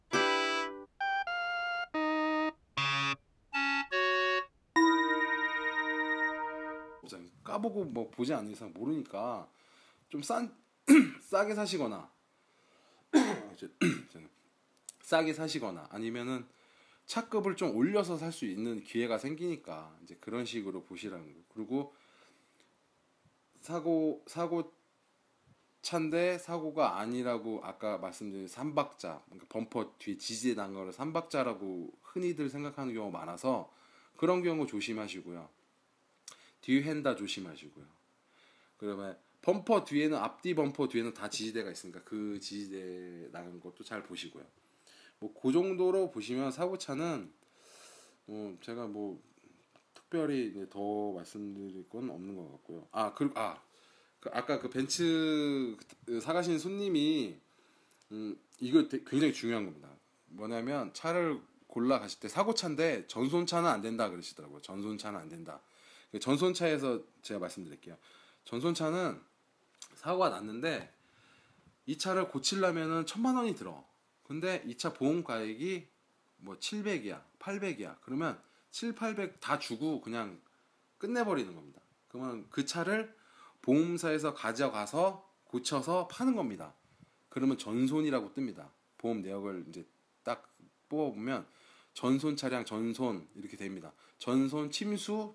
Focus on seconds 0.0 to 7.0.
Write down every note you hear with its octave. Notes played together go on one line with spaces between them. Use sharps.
D4 E4 G4 B4 D6
G5
F5
D#4
C#3
C#4 A5
F#4 C#5
D#4 E4 A#4 B5 A#6